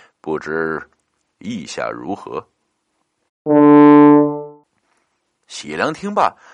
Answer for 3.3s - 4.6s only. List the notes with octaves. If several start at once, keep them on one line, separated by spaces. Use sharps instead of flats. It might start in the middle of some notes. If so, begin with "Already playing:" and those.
D3